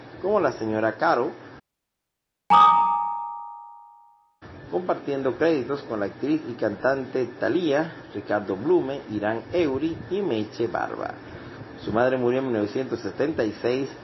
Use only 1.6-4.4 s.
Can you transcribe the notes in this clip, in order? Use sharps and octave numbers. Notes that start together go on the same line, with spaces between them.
G#5 A#5 D6 D#6